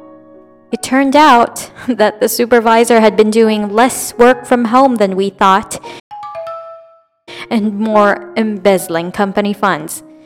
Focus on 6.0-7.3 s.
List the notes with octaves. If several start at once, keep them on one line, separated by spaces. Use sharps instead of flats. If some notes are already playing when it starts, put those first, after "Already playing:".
G#5
D6
E5
E6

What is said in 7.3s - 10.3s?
and more embezzling company funds.